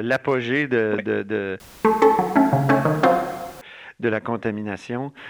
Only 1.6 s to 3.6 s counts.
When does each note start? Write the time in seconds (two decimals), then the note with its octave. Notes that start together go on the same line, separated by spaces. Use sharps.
1.85 A3
2.02 C#4 A4
2.19 F#3
2.36 A3 C#4
2.53 C#3
2.69 A3 C#4
2.85 D#3
3.03 F#3 C4 F4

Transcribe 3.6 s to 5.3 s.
de, la contamination.